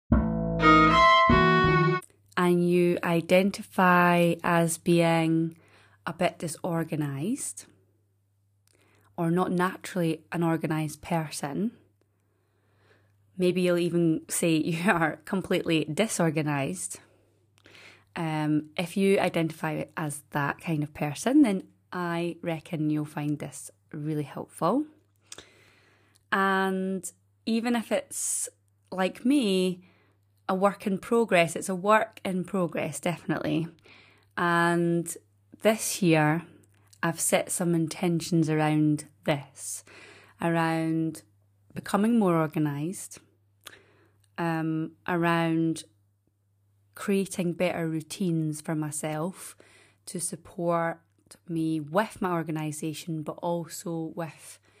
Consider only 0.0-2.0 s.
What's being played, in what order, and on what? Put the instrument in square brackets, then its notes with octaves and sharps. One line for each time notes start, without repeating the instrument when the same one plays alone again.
[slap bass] A1 A3
[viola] D#4 A#4
E5 C6
[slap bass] E3 A#3 [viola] F#4
[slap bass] D#3 F3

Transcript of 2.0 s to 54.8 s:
and you identify as being a bit disorganized or not naturally an organized person, maybe you'll even say you are completely disorganized. Um, if you identify as that kind of person, then I reckon you'll find this really helpful. And even if it's like me, a work in progress, it's a work in progress, definitely. And this year, I've set some intentions around this, around becoming more organised, um, around creating better routines for myself to support me with my organisation, but also with